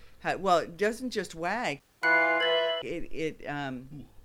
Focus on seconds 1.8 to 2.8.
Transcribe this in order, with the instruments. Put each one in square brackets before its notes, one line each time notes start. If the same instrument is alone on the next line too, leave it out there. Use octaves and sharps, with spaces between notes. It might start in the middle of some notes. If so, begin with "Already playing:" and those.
[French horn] E3 [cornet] F4 [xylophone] B5 F#6 C#7 [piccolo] C7
[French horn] B4 [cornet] E5 [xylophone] G#6 A6 [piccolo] F#7